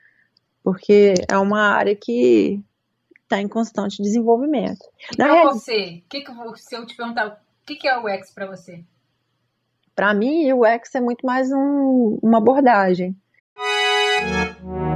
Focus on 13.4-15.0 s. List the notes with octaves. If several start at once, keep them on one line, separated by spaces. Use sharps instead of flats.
G#4 F#5 B5 D#6
D#2 F#3 A#3 A4 G#5
D#2 F#3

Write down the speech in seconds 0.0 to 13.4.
Porque é uma área que está em constante desenvolvimento. E para você, que que, se eu te perguntar o que, que é UX para você? Para mim, UX é muito mais um, uma abordagem.